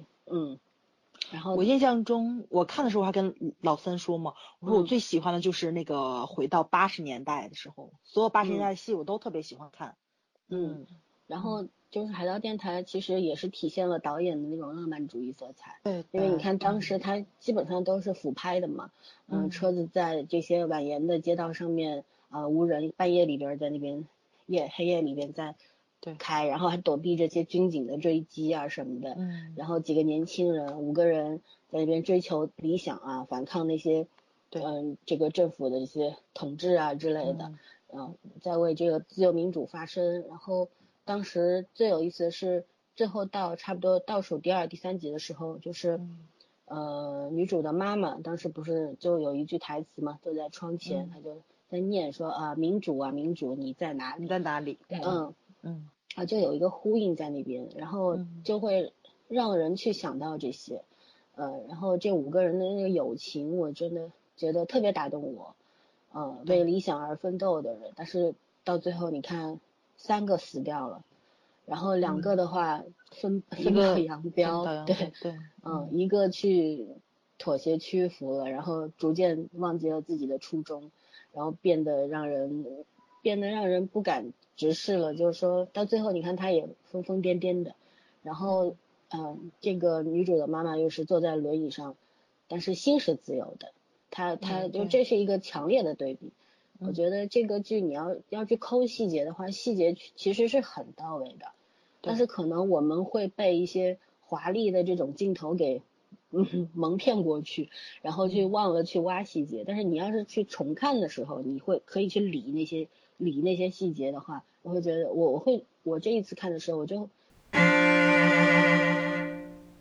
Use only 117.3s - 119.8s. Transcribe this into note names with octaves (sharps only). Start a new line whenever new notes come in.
F3 D4